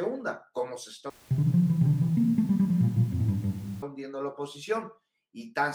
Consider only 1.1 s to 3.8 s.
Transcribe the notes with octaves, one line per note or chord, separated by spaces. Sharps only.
C3
D3
E3
F3
E3
C3
D3
E3
A#3
A#3
A3
G3
G3
F3
A#2
A#2
F2
A2
G2
G2